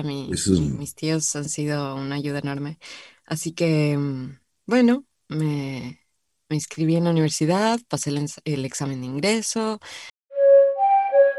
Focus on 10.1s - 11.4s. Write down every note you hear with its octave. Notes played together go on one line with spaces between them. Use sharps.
C#5
G5
C#5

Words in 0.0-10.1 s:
Mis tíos han sido una ayuda enorme. Así que, mm, bueno, me, me inscribí en la universidad, pasé el, examen de ingreso